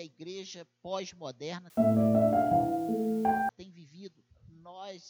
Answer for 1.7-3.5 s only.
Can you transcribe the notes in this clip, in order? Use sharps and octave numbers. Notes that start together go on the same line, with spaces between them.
A2 E5
D5
D4 E5
F5
E3 F5
A3
G5